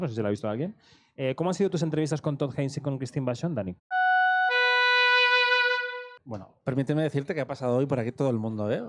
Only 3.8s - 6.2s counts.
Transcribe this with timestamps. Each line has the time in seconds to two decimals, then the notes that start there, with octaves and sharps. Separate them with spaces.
3.92 F#5
4.50 B4